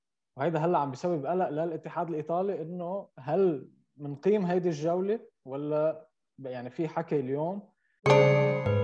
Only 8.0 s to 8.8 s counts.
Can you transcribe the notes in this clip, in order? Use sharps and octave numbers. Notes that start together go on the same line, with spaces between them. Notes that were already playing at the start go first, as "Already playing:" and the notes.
C#3 F3 G3 G#3 D4 G#4 C5 C#7
G#2 B4